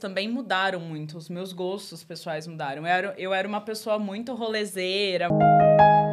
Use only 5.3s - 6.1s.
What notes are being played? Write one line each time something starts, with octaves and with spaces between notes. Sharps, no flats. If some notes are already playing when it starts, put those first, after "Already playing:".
Already playing: D#3 G#3
F5
D#5
G#5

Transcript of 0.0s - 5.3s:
também mudaram muito. Os meus gostos pessoais mudaram. Eu era, eu era uma pessoa muito rolezeira,